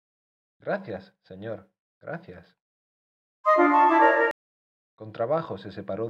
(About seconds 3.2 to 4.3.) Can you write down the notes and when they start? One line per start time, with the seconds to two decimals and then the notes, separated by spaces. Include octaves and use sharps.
3.45 D#5 C6 D#6
3.57 D4 F4
3.71 A5 C#6
3.88 E4 A5 D6
4.01 A#4 C#5 D5
4.16 A#4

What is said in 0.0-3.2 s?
Gracias, señor, gracias.